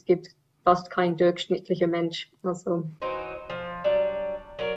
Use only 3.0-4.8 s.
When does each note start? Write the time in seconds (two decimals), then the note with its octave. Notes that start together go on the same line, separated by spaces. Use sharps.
3.02 E3 F#3 D#4 C5
3.50 F3
3.84 F#3 G3 D4
4.59 F#3 A#4 D5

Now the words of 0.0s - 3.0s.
gibt fast kein durchschnittlicher Mensch. Also